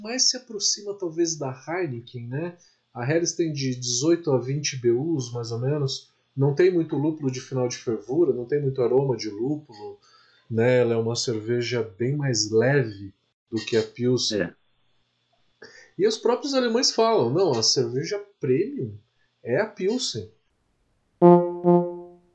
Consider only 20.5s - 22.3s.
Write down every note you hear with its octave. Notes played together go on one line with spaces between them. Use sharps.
F3
F3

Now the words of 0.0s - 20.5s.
mais se aproxima talvez da Heineken, né? A Harris tem de 18 a 20 BUs, mais ou menos. Não tem muito lúpulo de final de fervura, não tem muito aroma de lúpulo. Né? Ela é uma cerveja bem mais leve do que a Pilsen. É. E os próprios alemães falam: não, a cerveja premium é a Pilsen,